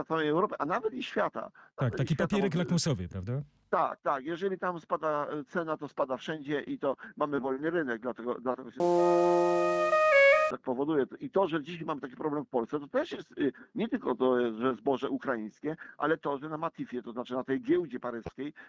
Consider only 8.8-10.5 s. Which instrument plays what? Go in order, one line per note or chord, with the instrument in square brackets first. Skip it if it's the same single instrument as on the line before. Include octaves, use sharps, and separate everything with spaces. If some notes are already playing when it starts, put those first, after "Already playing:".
Already playing: [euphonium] F3
[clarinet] D#5
D#5
C#5
D#5